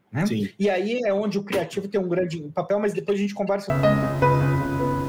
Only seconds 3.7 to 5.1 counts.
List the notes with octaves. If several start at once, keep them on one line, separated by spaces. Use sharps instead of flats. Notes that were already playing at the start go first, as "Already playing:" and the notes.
Already playing: C#3 B3 E5
G#3 D#5
C#3
C#3 B4
C#3
C#3
B3